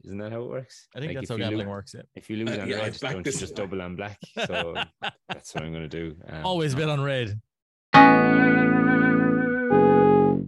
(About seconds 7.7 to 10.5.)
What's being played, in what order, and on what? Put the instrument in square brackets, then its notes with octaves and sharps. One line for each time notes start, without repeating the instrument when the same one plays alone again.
[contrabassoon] A1 [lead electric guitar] B3 [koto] C#4 D#5
[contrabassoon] F#1 [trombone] G#4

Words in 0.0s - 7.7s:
Isn't that how it works? I think like that's how gambling lose, works. Yeah. If you lose uh, on yeah, red, don't you just double on black? So that's what I'm going to do. Um, Always bet on red.